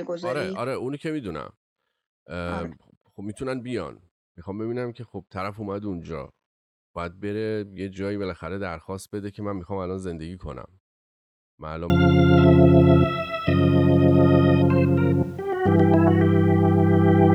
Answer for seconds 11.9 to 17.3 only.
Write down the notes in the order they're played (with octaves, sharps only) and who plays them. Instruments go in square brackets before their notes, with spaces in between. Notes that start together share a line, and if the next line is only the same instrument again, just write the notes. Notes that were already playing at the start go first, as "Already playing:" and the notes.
Already playing: [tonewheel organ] F2 C#3 F3 F5
E5
F#2 C#3 F3 D#5
C5
A#4
G4
F#4
G2 E3 G4
G4
E4
F#4
G4